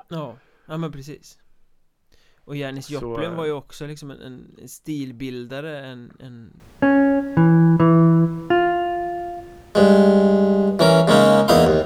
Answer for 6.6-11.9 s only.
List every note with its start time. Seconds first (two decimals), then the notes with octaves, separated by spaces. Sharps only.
6.82 C#4
7.37 E3
7.80 E3
8.50 F4
9.75 G2 G#3
10.79 E3 C#4 A#4
11.08 C#3 G#3 A#3 C#4 D#4
11.48 E2 A#3 D#4 E4 F5 C6
11.67 D#2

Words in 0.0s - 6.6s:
ja, ja men precis Och Janis Så, Joplin eh, var ju också liksom en, en en stilbildare, en, en